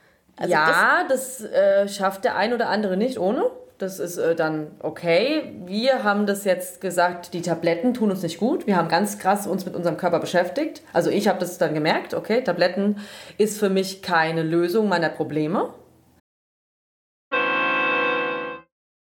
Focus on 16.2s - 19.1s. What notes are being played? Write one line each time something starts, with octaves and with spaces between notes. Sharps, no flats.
D2 E3 B3 C#4 C5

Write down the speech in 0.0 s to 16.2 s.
Also ja, das, äh, schafft der ein oder andere nicht ohne. Das ist äh, dann okay. Wir haben das jetzt gesagt, die Tabletten tun uns nicht gut. Wir haben ganz krass uns mit unserem Körper beschäftigt. Also ich habe das dann gemerkt, okay, Tabletten ist für mich keine Lösung meiner Probleme.